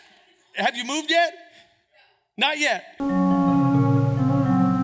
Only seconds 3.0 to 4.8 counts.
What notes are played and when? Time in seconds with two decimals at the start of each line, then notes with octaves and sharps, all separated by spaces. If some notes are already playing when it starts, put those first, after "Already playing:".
Already playing: C#4
3.09 F#3
3.31 F3
3.48 C3
3.52 C#3
3.74 A#2
3.96 C#3
4.17 F3 C4
4.30 C#4
4.43 F#3 C4